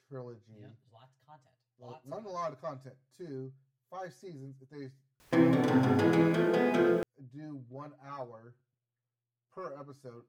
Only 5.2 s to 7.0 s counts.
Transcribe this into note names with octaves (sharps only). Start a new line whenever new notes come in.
C3 E3
B2 D3
D3
A2 C3
G#2 B2
E3 G#3
E3 G#3
F3 A3
G#3 B3
F3 A3